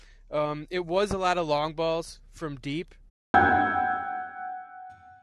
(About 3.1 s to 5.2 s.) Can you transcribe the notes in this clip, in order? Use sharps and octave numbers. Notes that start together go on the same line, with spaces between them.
F#5 G5 E6 G6 G#6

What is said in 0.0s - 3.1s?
Um, it was a lot of long balls from deep,